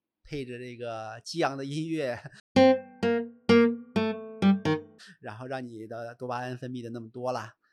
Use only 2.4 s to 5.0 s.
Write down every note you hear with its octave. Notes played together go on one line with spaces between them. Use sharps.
C4
A#3
A#3
A3
G3
D#3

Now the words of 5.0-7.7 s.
然后让你的多巴胺分泌的那么多啦。